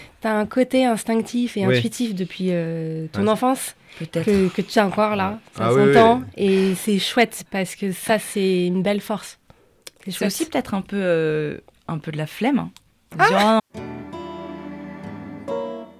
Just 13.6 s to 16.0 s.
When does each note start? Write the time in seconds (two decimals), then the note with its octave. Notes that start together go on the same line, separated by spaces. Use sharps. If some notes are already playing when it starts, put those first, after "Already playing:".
13.74 E2 B2 G3 A3 D4
14.13 E4 F4
15.03 G#2 C4
15.48 A#3 E4 A#4 C#5